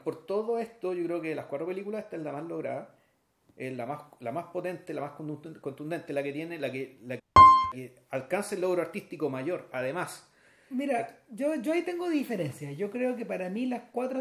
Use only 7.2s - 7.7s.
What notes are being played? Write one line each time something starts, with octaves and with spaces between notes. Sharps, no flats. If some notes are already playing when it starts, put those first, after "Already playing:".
C6